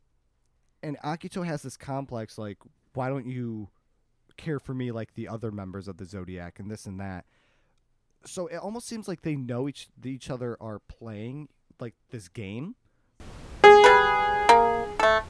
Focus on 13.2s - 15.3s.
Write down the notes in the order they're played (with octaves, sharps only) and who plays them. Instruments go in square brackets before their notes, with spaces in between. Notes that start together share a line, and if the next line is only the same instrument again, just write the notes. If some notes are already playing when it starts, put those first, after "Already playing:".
[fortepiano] G#4
[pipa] G3 B4
A#3
A3 A4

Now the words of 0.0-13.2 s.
And Akito has this complex, like, why don't you care for me like the other members of the Zodiac and this and that? So it almost seems like they know each each other are playing like this game,